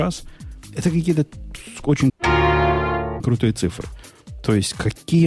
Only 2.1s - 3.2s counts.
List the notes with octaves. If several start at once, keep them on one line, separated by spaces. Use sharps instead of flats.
D2 A2 C#4 F4 A#4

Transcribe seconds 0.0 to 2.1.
раз, это какие-то очень